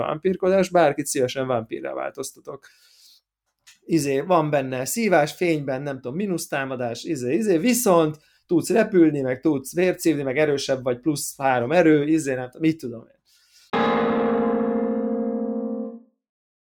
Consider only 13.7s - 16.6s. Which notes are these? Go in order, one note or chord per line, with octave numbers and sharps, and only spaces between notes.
A3 A#3 C4 D4 G#4